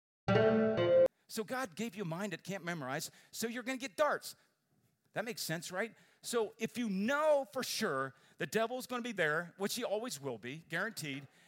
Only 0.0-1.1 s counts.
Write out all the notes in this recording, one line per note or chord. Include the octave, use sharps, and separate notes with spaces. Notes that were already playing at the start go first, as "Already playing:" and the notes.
G3
A3
F3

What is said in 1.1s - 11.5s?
So, God gave you a mind that can't memorize, so you're gonna get darts. That makes sense, right? So, if you know for sure the devil's gonna be there, which he always will be, guaranteed,